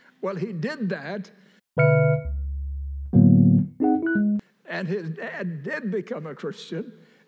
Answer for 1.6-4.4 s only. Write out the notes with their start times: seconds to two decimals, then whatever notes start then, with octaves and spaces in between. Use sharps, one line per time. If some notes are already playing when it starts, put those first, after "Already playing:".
1.77 B2 D3 B4 E5 F6 C#7
2.25 C#2
3.13 A2 D3 F#3 A#3 B3
3.80 C4 D#4 G#4 F#5
4.03 E4 F#6
4.15 G#3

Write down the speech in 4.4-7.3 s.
and his dad did become a Christian.